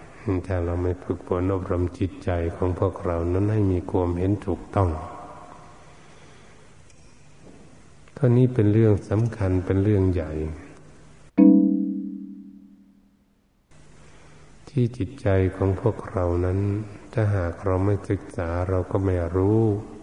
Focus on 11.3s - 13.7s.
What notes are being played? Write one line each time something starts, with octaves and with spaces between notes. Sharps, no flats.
G3 G#3 A#3 C#4 D#4 B4